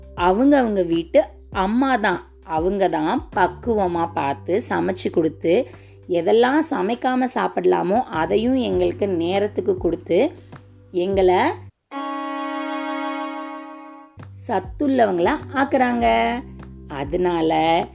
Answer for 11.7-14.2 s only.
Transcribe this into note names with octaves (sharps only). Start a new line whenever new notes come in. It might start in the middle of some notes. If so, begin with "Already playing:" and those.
C#4 D#4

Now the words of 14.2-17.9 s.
சத்துள்ளவங்களா ஆக்குறாங்க. அதனால